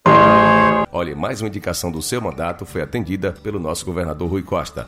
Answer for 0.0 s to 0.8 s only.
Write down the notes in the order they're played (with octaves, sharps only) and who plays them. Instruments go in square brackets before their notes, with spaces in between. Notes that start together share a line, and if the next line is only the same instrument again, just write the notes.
[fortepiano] A1 [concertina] G#4 C5 C#5 [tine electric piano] C6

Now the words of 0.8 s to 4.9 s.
Olha, mais uma indicação do seu mandato foi atendida pelo nosso governador Rui Costa.